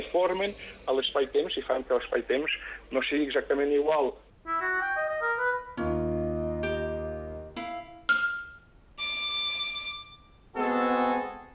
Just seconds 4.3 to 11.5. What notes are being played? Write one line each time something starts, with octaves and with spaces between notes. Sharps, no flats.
E4
F#4
G5
D#5
D#5
A#4
B4
D#2 C#4 F4 D#5
G4
E4 F5
F6
D6
G#3 B3 C4 F#4 G#4 A4